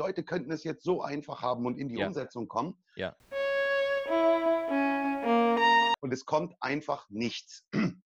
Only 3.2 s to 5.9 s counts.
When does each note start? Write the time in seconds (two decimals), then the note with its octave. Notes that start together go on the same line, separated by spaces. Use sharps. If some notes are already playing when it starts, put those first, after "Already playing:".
3.33 C#5
4.09 E4
4.70 C#4
5.24 A#3
5.59 A#5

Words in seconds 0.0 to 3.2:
Leute könnten es jetzt so einfach haben und in die ja. Umsetzung kommen ja.